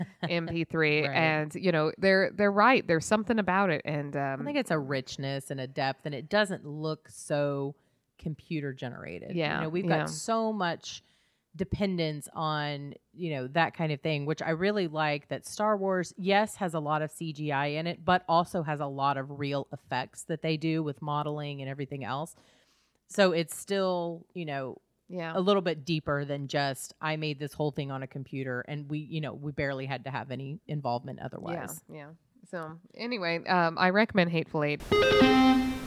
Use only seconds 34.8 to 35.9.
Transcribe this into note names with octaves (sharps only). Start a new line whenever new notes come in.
G#4
C5
G#4
C4